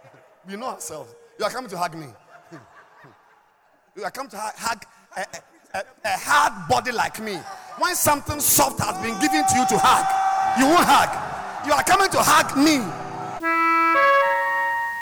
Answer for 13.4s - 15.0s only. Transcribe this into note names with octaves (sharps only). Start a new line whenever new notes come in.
E4
C#5
A#5